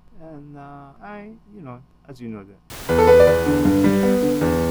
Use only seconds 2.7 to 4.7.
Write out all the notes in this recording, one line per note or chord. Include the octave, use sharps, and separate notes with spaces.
E2 B4
A4
B3 B4
D5
E2 B4
D3
G2
G3
B3
D3
E2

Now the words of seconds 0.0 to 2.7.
And uh, I, you know, as you know, that